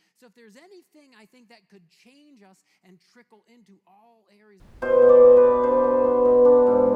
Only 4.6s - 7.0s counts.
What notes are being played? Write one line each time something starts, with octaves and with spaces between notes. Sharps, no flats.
B2 C5
B2
D5
B2
B4
B3
D4 C5
B3
B3
B2
D4
G#2